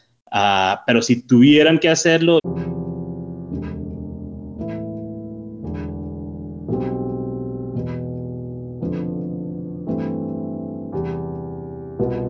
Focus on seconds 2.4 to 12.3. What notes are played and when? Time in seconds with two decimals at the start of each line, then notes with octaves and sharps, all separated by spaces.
2.44 E2 C3 F3
3.50 E1 D2 C3
4.56 A2 E3 B3 E4
5.62 E1 E2 D3
6.69 B1 B2 G3 C4
7.74 E2 B2 B3
8.80 F1 F2 D3 F3 B3
9.87 G2 E3 A3 C4
10.93 E2 C3 G3
11.99 C2 B2 B3 F4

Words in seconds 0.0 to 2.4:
Uh, pero si tuvieran que hacerlo,